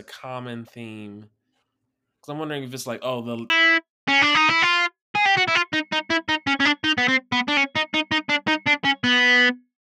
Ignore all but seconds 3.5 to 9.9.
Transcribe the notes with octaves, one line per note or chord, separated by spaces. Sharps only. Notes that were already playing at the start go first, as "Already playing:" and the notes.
Already playing: E4
C#4
D4
D#4
E4
F4
G#4
G4
F#4
E4
F4
D#4
D#4
E4
D#4
C#4
C#4
D4
D#4
B3
C4
B3
D4
C#4
D#4
D#4
D#4
D4
D#4
D4
C#4
B3